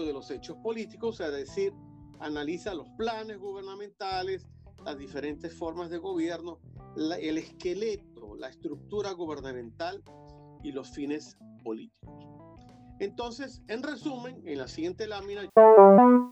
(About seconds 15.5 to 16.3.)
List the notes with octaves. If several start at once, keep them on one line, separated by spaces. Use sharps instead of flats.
A3
G3
B3